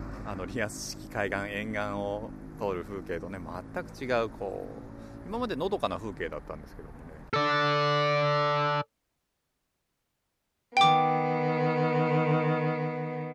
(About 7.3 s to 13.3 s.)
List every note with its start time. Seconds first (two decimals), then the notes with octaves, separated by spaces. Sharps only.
7.34 A4 D5
10.77 D#3 B3 G5 D6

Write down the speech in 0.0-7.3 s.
あのリアス式海岸沿岸を通る風景とね全く違うこう今までのどかな風景だったんですけどもね